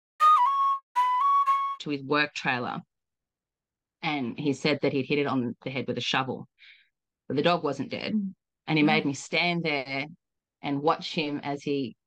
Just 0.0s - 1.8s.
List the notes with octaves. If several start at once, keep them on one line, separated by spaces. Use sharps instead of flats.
D#6
B5
C#6
B5
C#6
C#6